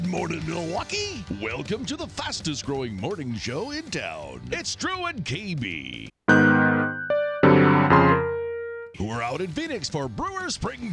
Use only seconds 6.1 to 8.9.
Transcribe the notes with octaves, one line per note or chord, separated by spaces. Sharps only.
G#2 D#3 B3 F#6 G6
D5
G2 D3 F#3 G3 C4
F2 C#3 C6
A#4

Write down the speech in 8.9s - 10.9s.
who are out in Phoenix for Brewer Spring